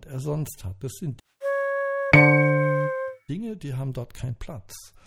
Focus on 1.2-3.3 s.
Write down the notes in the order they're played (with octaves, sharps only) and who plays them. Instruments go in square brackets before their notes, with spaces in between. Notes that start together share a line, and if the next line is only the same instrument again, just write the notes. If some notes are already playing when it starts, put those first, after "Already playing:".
[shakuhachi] C#5
[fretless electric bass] D3 [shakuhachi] C5 [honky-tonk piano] C#7